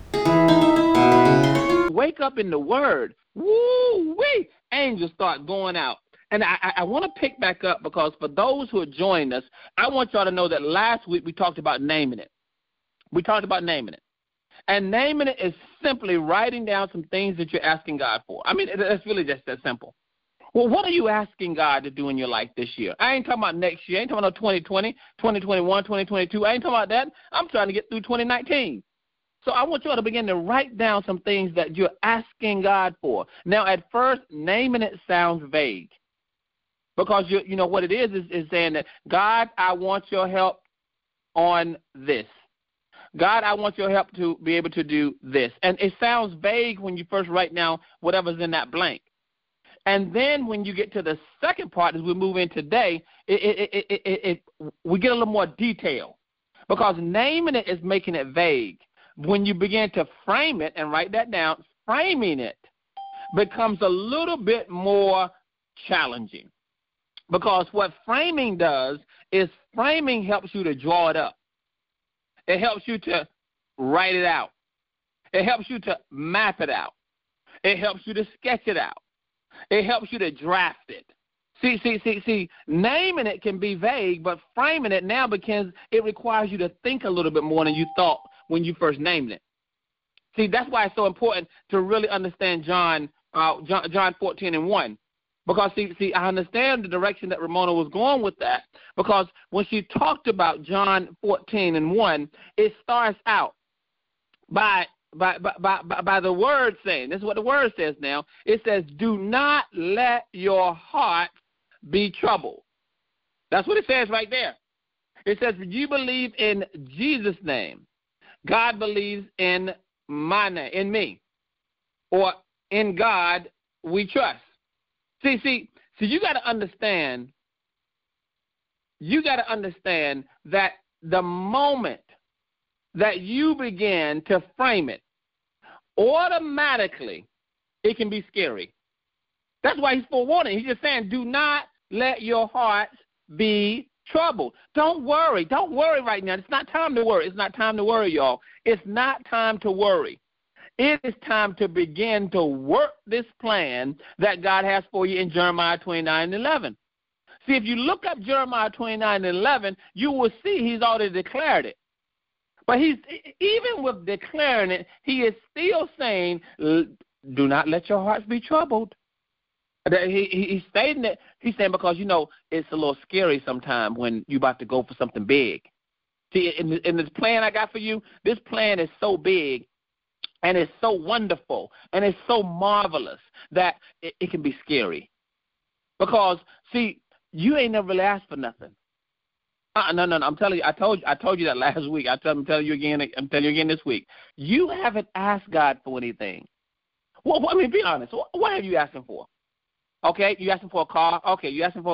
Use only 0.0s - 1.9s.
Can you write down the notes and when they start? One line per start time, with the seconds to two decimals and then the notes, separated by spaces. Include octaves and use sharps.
0.14 G#4
0.25 E3
0.48 D#4
0.61 E5
0.76 E4
0.95 B2
1.12 B4
1.25 C#3
1.43 C6
1.55 C#5
1.69 F4